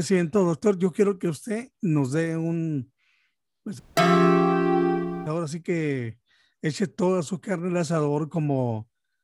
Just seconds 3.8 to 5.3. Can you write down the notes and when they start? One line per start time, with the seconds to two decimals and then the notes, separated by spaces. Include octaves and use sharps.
3.97 F3 C#4 F4 G4 G#4 E5